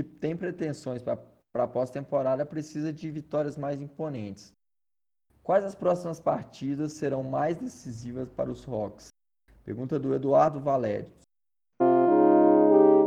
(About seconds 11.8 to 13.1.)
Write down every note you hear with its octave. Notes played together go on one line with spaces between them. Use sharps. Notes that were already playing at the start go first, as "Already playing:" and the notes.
Already playing: C3 F4
C#3 G#3 D#4
G4